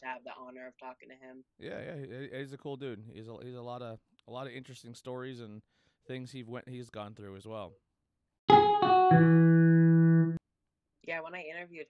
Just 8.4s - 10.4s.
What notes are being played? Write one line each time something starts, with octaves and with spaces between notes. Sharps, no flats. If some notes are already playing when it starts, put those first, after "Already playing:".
G#4
F#4
E3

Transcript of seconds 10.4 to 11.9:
Yeah, when I interviewed